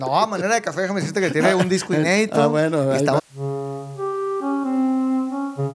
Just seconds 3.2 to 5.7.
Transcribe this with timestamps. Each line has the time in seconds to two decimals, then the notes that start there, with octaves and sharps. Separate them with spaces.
3.32 C#3
3.96 G4
4.42 C#4
4.64 C4
5.30 C#4
5.58 C#3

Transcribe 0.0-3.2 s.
No, manera de café, déjame decirte que tiene un disco inédito. Ah, bueno. y va.